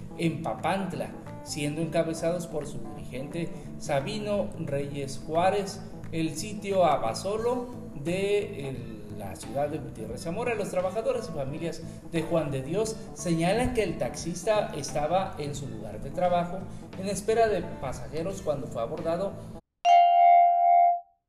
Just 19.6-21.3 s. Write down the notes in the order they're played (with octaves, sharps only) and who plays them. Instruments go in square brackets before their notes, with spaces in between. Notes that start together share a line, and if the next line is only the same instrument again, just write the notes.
[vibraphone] F5 G5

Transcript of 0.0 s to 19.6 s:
en Papantla, siendo encabezados por su dirigente Sabino Reyes Juárez, el sitio Abasolo de el la ciudad de Gutiérrez Zamora. Los trabajadores y familias de Juan de Dios señalan que el taxista estaba en su lugar de trabajo en espera de pasajeros cuando fue abordado